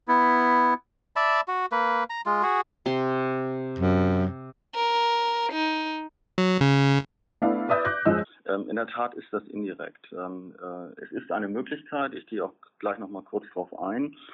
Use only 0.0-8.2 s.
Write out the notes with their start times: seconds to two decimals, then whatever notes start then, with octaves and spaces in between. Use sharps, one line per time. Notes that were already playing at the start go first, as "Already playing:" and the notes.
0.08 B3 E4
1.16 D5 E5 A5 B5
1.48 F#4
1.72 A#3 B4
2.10 A#5
2.26 G#3 F4
2.43 F#4 G#4
2.86 C3 C6
3.79 F#2
4.75 A#4
5.52 D#4
6.38 F#3
6.61 C#3
7.42 A3 B3 D4 E4 F5
7.69 B4 D5 E5 D#6 G6
7.85 D6 F#6 G6 A#6
8.05 F#2 F3 G#3 D#5 E6